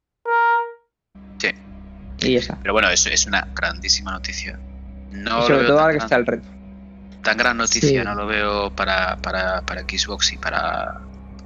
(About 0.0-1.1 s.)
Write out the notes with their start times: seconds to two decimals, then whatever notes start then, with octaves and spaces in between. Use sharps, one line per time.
0.26 A#4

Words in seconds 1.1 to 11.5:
Sí. Y esa. Pero bueno, eso es una grandísima noticia. No Y sobre todo tan ahora que gran- está el reto. tan gran noticia Sí. no lo veo para, para, para Xbox y para,